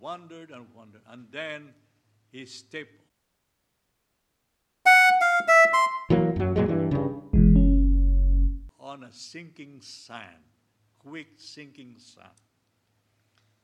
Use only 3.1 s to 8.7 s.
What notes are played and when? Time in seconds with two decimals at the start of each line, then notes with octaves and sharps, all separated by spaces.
4.86 F#5
5.21 F5
5.48 E5
5.73 C6
6.10 E3 F#3 A#3
6.36 F#2 F#3
6.56 A#2 D3 F#3 G#3
6.68 G2 E3
6.91 G2 C#3
7.33 F#1 B2 E3 G#3
7.56 C#4